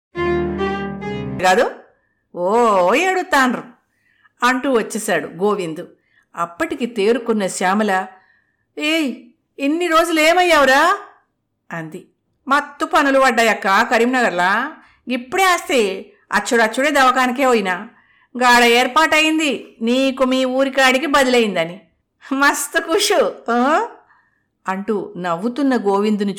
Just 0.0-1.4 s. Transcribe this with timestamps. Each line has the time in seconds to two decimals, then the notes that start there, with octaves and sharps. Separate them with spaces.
0.16 D#2 D3 G3 F4
0.58 G4
1.01 D2 C3 G3 G#4